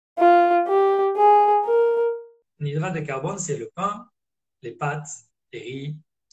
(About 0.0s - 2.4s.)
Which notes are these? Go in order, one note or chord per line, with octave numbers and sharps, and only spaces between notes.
F4
G4
G#4
A#4